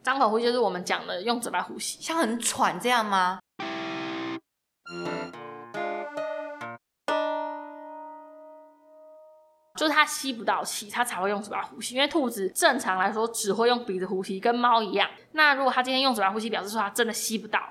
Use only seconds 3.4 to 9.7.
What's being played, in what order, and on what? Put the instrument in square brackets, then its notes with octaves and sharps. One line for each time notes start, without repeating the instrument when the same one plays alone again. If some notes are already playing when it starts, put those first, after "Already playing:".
[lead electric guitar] E4 G4
[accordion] F2 F6
[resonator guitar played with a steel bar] E3 G3 D4
[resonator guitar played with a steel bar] A#2 [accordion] D3
[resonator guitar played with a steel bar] G#3 F4 [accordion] D4
[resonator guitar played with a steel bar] D#5
A#2
[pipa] D4 [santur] D#5 A#5 B5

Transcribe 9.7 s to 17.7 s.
就是它吸不到气，它才会用嘴巴呼吸。因为兔子正常来说只会用鼻子呼吸，跟猫一样。那如果他今天用嘴巴呼吸，表示说他真的吸不到。